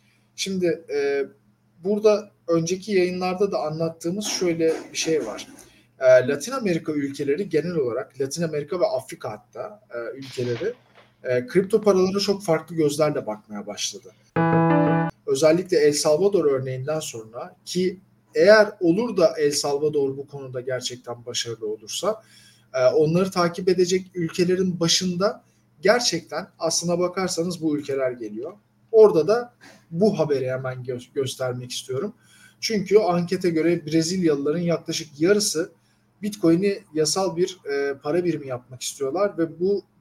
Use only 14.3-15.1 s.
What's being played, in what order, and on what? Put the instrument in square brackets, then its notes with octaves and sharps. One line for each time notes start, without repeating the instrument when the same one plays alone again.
[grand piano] E3
E3
D4
E3